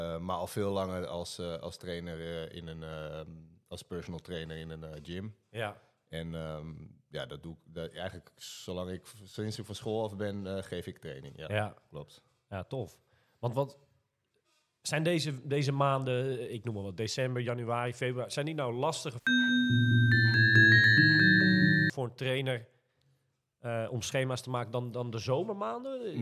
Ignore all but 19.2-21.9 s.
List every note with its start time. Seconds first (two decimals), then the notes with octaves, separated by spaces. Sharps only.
19.27 B3 G6
19.48 B3
19.69 A#2
19.91 A#2
20.12 A2 A6
20.34 A2 G#6
20.55 A2 G#6
20.72 A2 A#6
20.84 A6
20.97 D#3 G#6
21.18 F#3 G6
21.40 F#3 G#6
21.61 D#3